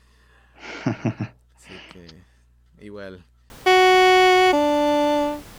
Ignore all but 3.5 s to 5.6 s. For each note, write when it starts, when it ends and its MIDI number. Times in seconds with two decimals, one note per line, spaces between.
3.66 4.52 66
4.53 5.35 62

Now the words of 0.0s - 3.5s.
Así que igual